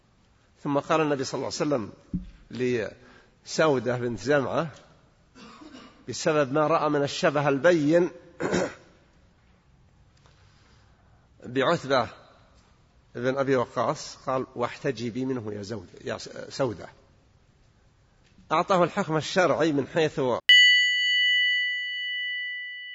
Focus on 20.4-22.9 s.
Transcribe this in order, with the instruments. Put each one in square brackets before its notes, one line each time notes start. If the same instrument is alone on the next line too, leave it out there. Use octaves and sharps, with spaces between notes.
[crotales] B6 F#7